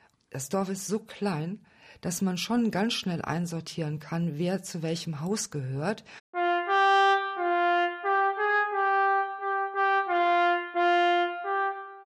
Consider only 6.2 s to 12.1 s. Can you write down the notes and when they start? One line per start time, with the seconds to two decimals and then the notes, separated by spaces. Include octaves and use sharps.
6.35 F4
6.69 G4
7.38 F4
8.05 G4
8.38 G#4
8.73 G4
9.41 G4
9.75 G4
10.09 F4
10.76 F4
11.45 G4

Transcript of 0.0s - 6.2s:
Das Dorf ist so klein, dass man schon ganz schnell einsortieren kann, wer zu welchem Haus gehört